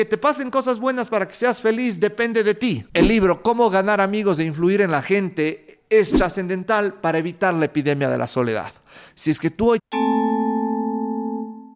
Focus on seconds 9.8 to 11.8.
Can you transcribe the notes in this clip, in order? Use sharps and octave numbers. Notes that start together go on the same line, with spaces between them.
A3 A#3 C4 A4 G#5 A5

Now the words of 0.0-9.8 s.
te pasen cosas buenas para que seas feliz depende de ti. El libro Cómo ganar amigos e influir en la gente es trascendental para evitar la epidemia de la soledad. Si es que tú hoy